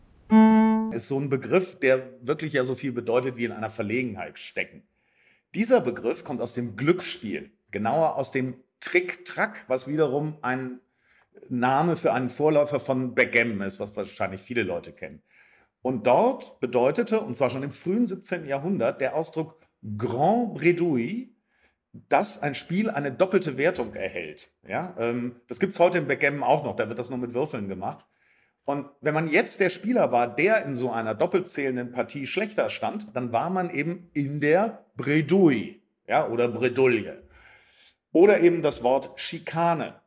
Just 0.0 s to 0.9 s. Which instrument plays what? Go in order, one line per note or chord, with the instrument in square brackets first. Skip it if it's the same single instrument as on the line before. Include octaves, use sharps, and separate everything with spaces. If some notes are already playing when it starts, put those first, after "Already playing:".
[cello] A3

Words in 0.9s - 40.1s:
ist so ein Begriff, der wirklich ja so viel bedeutet wie in einer Verlegenheit stecken. Dieser Begriff kommt aus dem Glücksspiel, genauer aus dem Trick-Track, was wiederum ein Name für einen Vorläufer von Backgammon ist, was wahrscheinlich viele Leute kennen. Und dort bedeutete, und zwar schon im frühen 17. Jahrhundert, der Ausdruck Grand Bredouille, dass ein Spiel eine doppelte Wertung erhält. Ja, ähm, das gibt's heute im Backgammon auch noch, da wird das nur mit Würfeln gemacht. Und wenn man jetzt der Spieler war, der in so einer doppelt zählenden Partie schlechter stand, dann war man eben in der Bredouille, ja, oder Bredouille. Oder eben das Wort Schikane